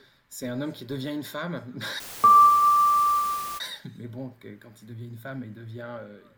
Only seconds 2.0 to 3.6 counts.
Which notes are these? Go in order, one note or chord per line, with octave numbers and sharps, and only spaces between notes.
D6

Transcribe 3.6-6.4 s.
mais bon, quand il devient une femme, il devient euh,